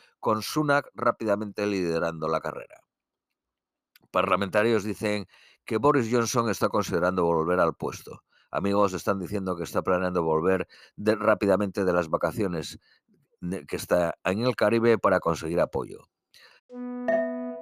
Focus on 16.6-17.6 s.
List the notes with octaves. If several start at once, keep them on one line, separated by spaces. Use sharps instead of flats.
B3
E5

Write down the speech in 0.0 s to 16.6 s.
con Sunak rápidamente liderando la carrera parlamentarios dicen que Boris Johnson está considerando volver al puesto. Amigos están diciendo que está planeando volver rápidamente de las vacaciones que está en el Caribe para conseguir apoyo.